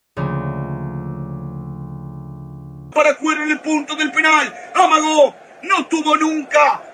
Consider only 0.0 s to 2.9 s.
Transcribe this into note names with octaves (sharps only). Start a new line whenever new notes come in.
D2 C#3 F3 A3 A#3